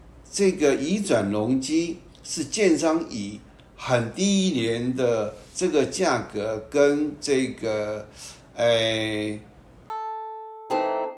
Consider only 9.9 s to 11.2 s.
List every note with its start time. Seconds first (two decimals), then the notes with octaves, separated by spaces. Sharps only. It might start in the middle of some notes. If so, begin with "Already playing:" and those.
Already playing: A4
10.70 E3 A3 C4 D#4